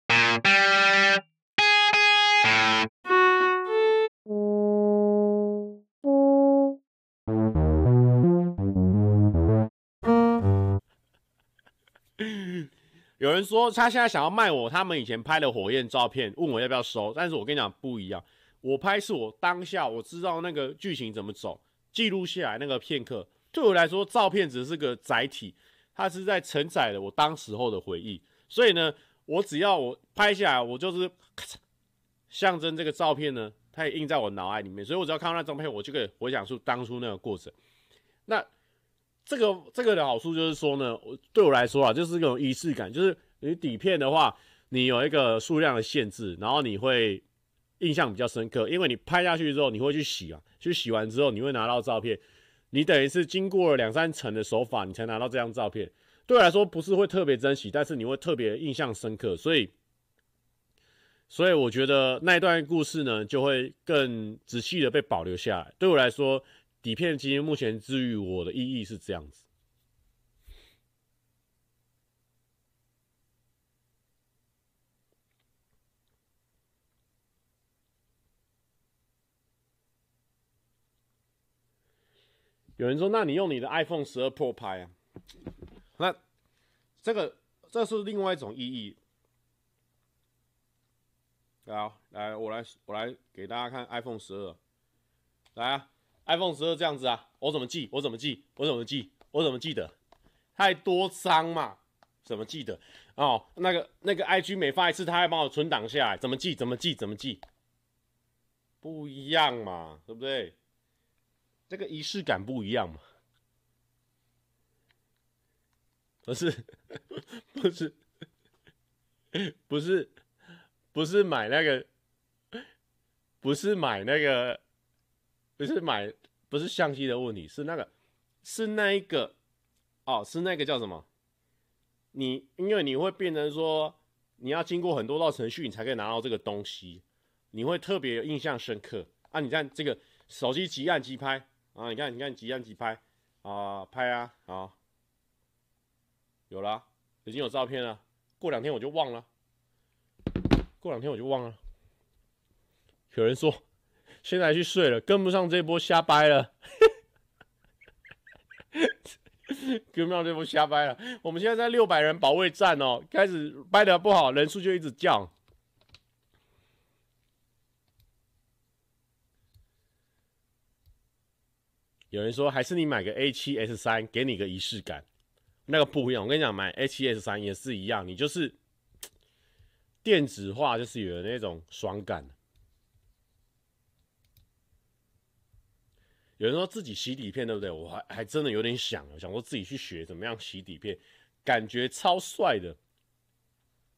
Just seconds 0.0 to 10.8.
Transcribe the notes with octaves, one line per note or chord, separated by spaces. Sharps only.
A#2
G3
G#4
G#4
A2
F#4
A4
G#3
C#4
A2
D#2
B2
F3
G2
F#2
G#2
E2
A2
A#3
G2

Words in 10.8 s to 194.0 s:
有人说他现在想要卖我他们以前拍的火焰照片，问我要不要收，但是我跟你讲不一样。我拍是我当下我知道那个剧情怎么走，记录下来那个片刻，对我来说，照片只是个载体，它是在承载了我当时候的回忆。所以呢，我只要我拍下来，我就是咔嚓，象征这个照片呢，它也印在我脑海里面。所以我只要看到那照片，我就可以回想出当初那个过程。那这个这个的好处就是说呢，我对我来说啊，就是一种仪式感，就是你底片的话，你有一个数量的限制，然后你会。印象比较深刻，因为你拍下去之后，你会去洗啊，去洗完之后，你会拿到照片，你等于是经过了两三层的手法，你才拿到这张照片。对我来说，不是会特别珍惜，但是你会特别印象深刻，所以，所以我觉得那一段故事呢，就会更仔细的被保留下来。对我来说，底片机目前治愈我的意义是这样子。有人说：“那你用你的 iPhone 十二 Pro 拍啊？那这个这是另外一种意义。好，来，我来我来给大家看 iPhone 十二。来啊，iPhone 十二这样子啊，我怎么记？我怎么记？我怎么记？我怎么记得？太多张嘛，怎么记得？哦，那个那个 IG 每发一次，他还帮我存档下来，怎么记？怎么记？怎么记？不一样嘛，对不对？”这个仪式感不一样嘛？不是，不是，不是，不是买那个，不是买那个，不是买，不是相机的问题，是那个，是那一个，哦，是那个叫什么？你因为你会变成说，你要经过很多道程序，你才可以拿到这个东西，你会特别有印象深刻啊！你看这个手机即按即拍啊，你看你看几按几拍啊，拍啊，好，有了，已经有照片了。过两天我就忘了，过两天我就忘了。有人说现在去睡了，跟不上这波瞎掰了。跟不上这波瞎掰了。我们现在在六百人保卫战哦，开始掰的不好，人数就一直降。有人说还是你买个 A7S 三，给你个仪式感。那个不一样，我跟你讲，买 A7S 三也是一样，你就是 电子化，就是有那种爽感。有人说自己洗底片，对不对？我还还真的有点想，想说自己去学怎么样洗底片，感觉超帅的。